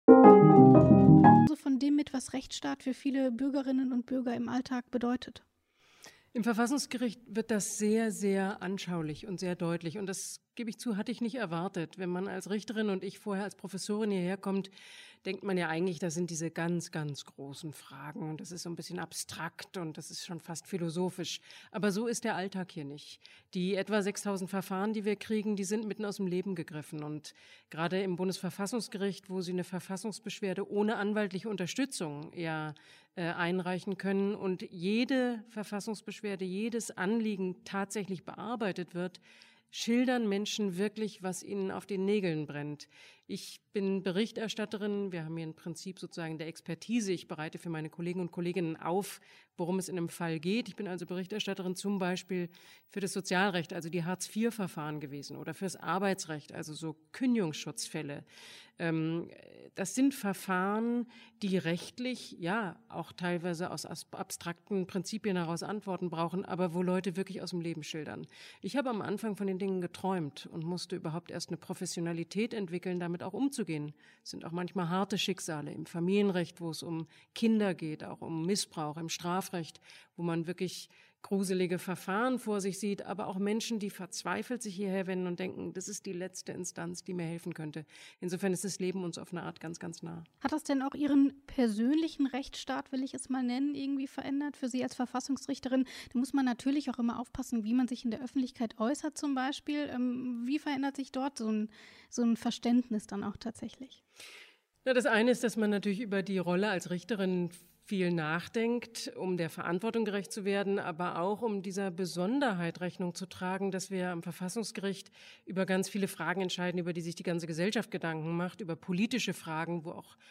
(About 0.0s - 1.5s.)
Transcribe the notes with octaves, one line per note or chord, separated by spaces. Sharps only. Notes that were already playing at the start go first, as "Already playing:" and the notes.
C4 A#4
G3 G#4
D#3
G4
C3
F2 D#5
G3
D#3
A#2 G#5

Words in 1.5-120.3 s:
so von dem mit, was Rechtsstaat für viele Bürgerinnen und Bürger im Alltag bedeutet? Im Verfassungsgericht wird das sehr, sehr anschaulich und sehr deutlich. Und das gebe ich zu, hatte ich nicht erwartet. Wenn man als Richterin und ich vorher als Professorin hierher kommt, denkt man ja eigentlich, das sind diese ganz, ganz großen Fragen und das ist so ein bisschen abstrakt und das ist schon fast philosophisch. Aber so ist der Alltag hier nicht. Die etwa 6000 Verfahren, die wir kriegen, die sind mitten aus dem Leben gegriffen und gerade im Bundesverfassungsgericht, wo Sie eine Verfassungsbeschwerde ohne anwaltliche Unterstützung ja äh, einreichen können und jede Verfassungsbeschwerde, jedes Anliegen tatsächlich bearbeitet wird, schildern Menschen wirklich, was ihnen auf den Nägeln brennt. Ich bin Berichterstatterin. Wir haben hier ein Prinzip sozusagen der Expertise. Ich bereite für meine Kollegen und Kolleginnen auf, worum es in einem Fall geht. Ich bin also Berichterstatterin zum Beispiel für das Sozialrecht, also die Hartz-IV-Verfahren gewesen oder fürs Arbeitsrecht, also so Kündigungsschutzfälle. Ähm, das sind Verfahren, die rechtlich, ja, auch teilweise aus abstrakten Prinzipien heraus Antworten brauchen, aber wo Leute wirklich aus dem Leben schildern. Ich habe am Anfang von den Dingen geträumt und musste überhaupt erst eine Professionalität entwickeln, damit auch umzugehen umzugehen. Es sind auch manchmal harte Schicksale im Familienrecht, wo es um Kinder geht, auch um Missbrauch, im Strafrecht, wo man wirklich gruselige Verfahren vor sich sieht, aber auch Menschen, die verzweifelt sich hierher wenden und denken, das ist die letzte Instanz, die mir helfen könnte. Insofern ist das Leben uns auf eine Art ganz, ganz nah. Hat das denn auch Ihren persönlichen Rechtsstaat, will ich es mal nennen, irgendwie verändert für Sie als Verfassungsrichterin? Da muss man natürlich auch immer aufpassen, wie man sich in der Öffentlichkeit äußert zum Beispiel. Ähm, wie verändert sich dort so ein, so ein Verständnis dann auch tatsächlich? Ja, das eine ist, dass man natürlich über die Rolle als Richterin viel nachdenkt, um der Verantwortung gerecht zu werden, aber auch um dieser Besonderheit Rechnung zu tragen, dass wir am Verfassungsgericht über ganz viele Fragen entscheiden, über die sich die ganze Gesellschaft Gedanken macht, über politische Fragen, wo auch